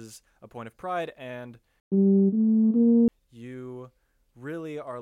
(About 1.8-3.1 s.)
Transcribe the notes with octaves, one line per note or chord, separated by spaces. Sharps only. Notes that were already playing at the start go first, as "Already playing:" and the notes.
G3
A3
A#3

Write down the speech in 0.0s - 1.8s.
is a point of pride, and